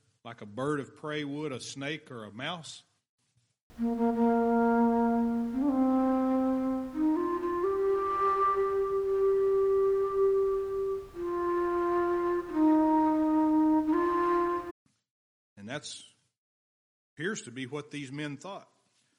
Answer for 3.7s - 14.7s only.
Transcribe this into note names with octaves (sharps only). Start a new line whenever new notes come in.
A#3
A#3
A#3
C4
D4
C4
D#4
F4
F4
G4
G4
F4
F4
D#4
D#4
F4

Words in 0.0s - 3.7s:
like a bird of prey would a snake or a mouse?